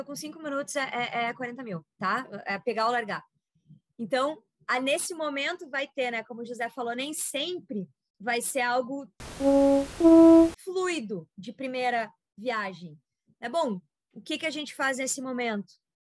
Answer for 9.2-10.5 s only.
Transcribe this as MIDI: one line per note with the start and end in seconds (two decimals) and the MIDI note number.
9.41 9.79 61
10.01 10.43 64